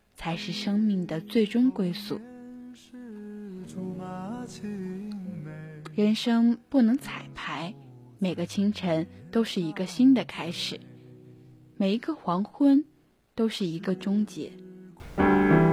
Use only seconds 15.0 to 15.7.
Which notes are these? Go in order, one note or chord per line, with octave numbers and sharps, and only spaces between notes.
D2 D3 G3
E3 G3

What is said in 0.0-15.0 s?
才是生命的最终归宿。人生不能彩排，每个清晨都是一个新的开始，每一个黄昏都是一个终结。